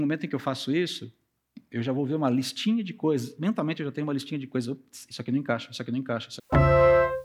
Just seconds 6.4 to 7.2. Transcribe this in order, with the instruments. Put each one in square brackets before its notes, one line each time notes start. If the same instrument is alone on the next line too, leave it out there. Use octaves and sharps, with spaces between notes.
[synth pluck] B1 E2 C#3 [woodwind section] F3 E5 [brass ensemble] C5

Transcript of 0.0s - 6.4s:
momento em que eu faço isso, eu já vou ver uma listinha de coisas. Mentalmente eu já tenho uma listinha de coisas. Isso aqui não encaixa, isso aqui não encaixa, isso